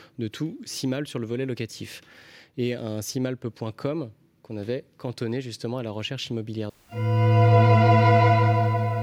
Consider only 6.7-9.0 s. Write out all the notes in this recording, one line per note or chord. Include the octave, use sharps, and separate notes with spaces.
A2 B4 F5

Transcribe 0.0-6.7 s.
de tout Simal sur le volet locatif. Et un simalpe.com qu'on avait cantonné justement à la recherche immobilière.